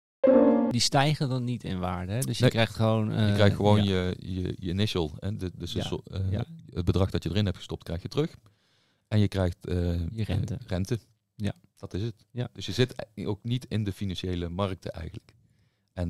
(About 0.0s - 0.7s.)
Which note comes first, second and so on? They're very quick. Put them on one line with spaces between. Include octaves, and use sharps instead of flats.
C5 C#4 D4 A#3